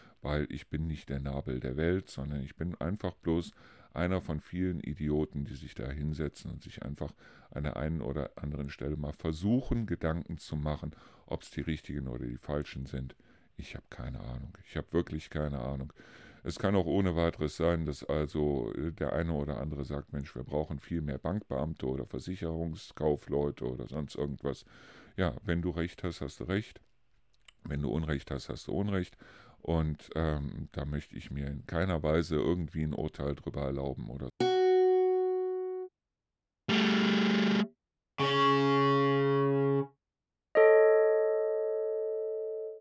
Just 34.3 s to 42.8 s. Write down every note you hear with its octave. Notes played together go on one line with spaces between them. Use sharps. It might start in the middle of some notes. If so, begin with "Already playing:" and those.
F#4
G3 A3
C#3 C#4
A4 C#5 D#5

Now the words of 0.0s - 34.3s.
weil ich bin nicht der Nabel der Welt, sondern ich bin einfach bloß einer von vielen Idioten, die sich da hinsetzen und sich einfach an der einen oder anderen Stelle mal versuchen, Gedanken zu machen, ob es die richtigen oder die falschen sind. Ich habe keine Ahnung. Ich habe wirklich keine Ahnung. Es kann auch ohne weiteres sein, dass also äh, der eine oder andere sagt, Mensch, wir brauchen viel mehr Bankbeamte oder Versicherungskaufleute oder sonst irgendwas. Ja, wenn du recht hast, hast du recht. Wenn du Unrecht hast, hast du Unrecht. Und ähm, da möchte ich mir in keiner Weise irgendwie ein Urteil drüber erlauben oder